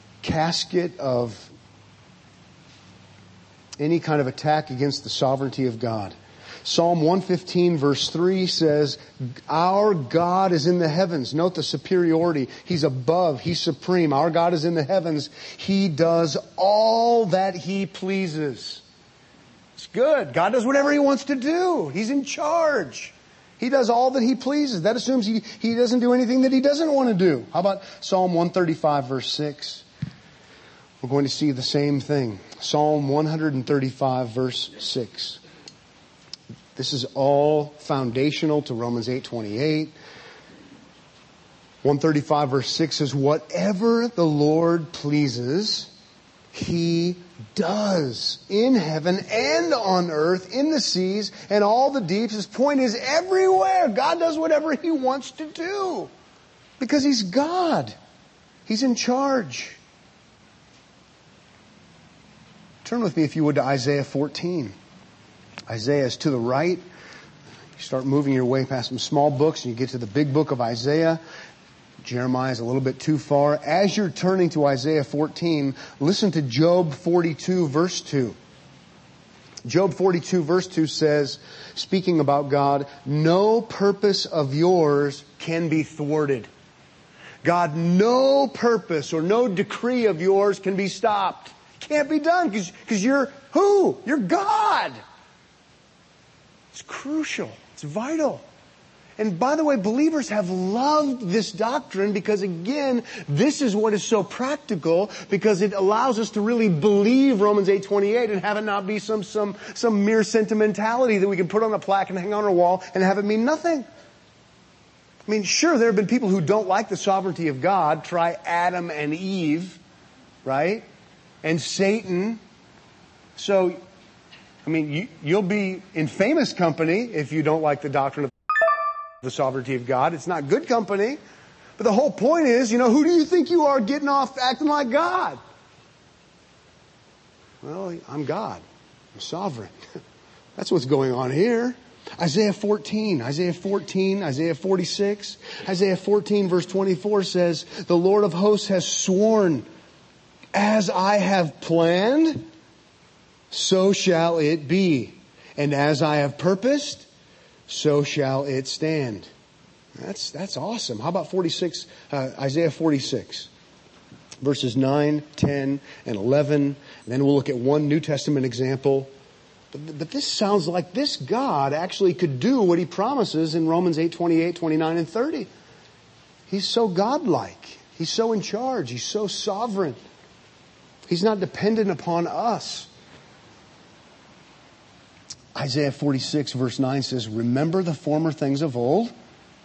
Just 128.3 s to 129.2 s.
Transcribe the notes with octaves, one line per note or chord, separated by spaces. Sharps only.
D#6
A6
E5
D6